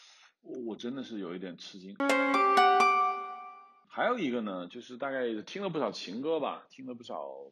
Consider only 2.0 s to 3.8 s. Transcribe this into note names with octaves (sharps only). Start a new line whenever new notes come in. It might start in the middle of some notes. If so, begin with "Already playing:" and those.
Already playing: C#4
C5
G4 D6
F#5
D6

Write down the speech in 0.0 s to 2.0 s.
我我真的是有一点吃惊。